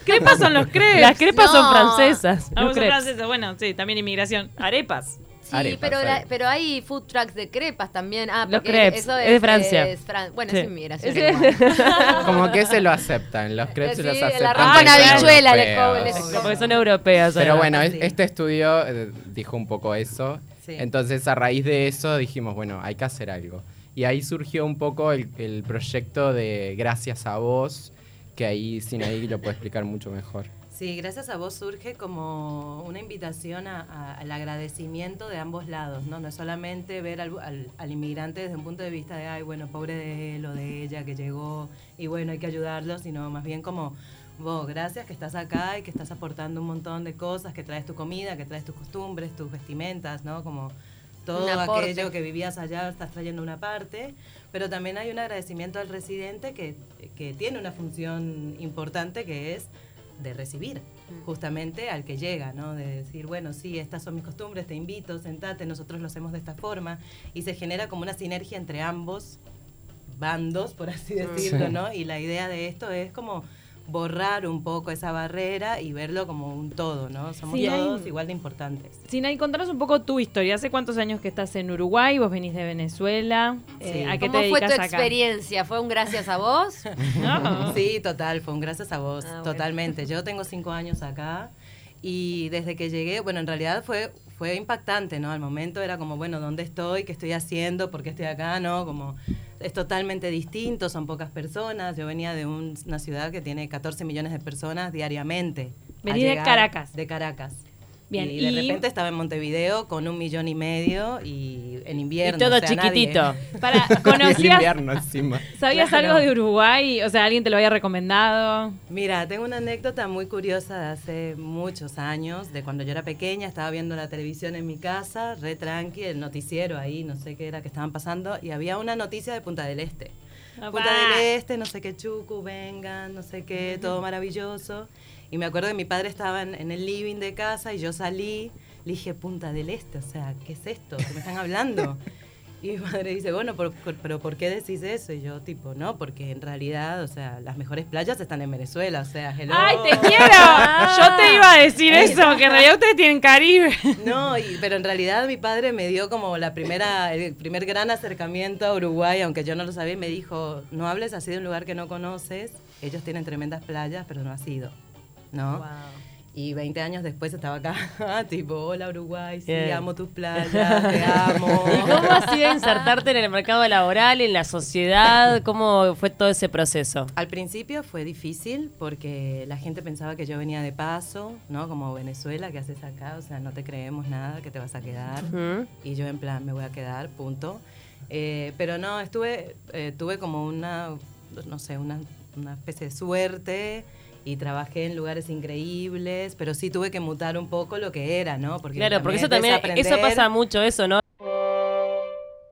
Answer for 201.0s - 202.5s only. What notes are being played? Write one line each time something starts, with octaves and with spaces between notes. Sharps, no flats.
G3 C5 D5